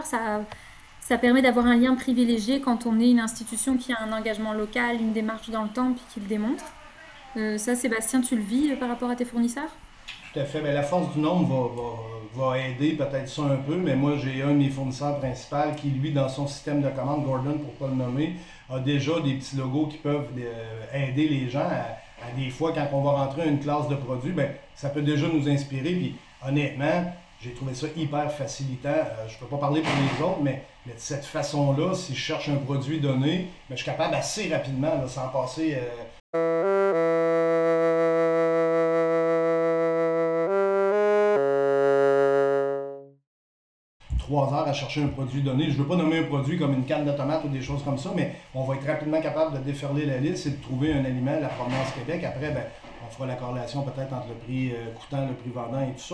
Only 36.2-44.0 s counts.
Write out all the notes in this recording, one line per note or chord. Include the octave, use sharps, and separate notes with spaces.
E3
G3
E3
G3
G#3
C#3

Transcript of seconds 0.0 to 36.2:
ça, ça permet d'avoir un lien privilégié quand on est une institution qui a un engagement local, une démarche dans le temps, puis qui le démontre. Euh, ça, Sébastien, tu le vis par rapport à tes fournisseurs? Tout à fait. Mais la force du nombre va, va, aider peut-être ça un peu, mais moi, j'ai un de mes fournisseurs principaux qui, lui, dans son système de commande, Gordon, pour pas le nommer, a déjà des petits logos qui peuvent euh, aider les gens à, des fois, quand on va rentrer une classe de produits, ben, ça peut déjà nous inspirer. Puis, honnêtement, j'ai trouvé ça hyper facilitant. Euh, je ne peux pas parler pour les autres, mais, de cette façon-là, si je cherche un produit donné, je suis capable assez rapidement, sans passer euh,